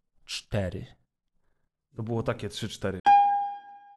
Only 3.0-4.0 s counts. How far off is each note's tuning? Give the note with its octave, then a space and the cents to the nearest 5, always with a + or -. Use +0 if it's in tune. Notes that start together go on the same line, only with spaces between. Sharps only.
G#5 -45